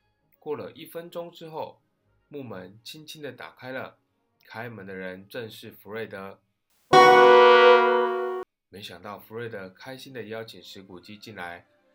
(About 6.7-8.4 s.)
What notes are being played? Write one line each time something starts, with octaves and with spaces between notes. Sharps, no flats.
A#3 F#4 B4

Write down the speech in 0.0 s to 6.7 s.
过了一分钟之后，木门轻轻地打开了，开门的人正是弗瑞德。